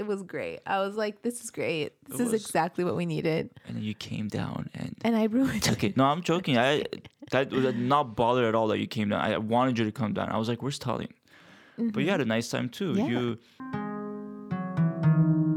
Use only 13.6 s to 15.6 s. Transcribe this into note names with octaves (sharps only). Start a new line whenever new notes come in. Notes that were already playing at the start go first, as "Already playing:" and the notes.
Already playing: C4
G#3
F#3
E3
D#3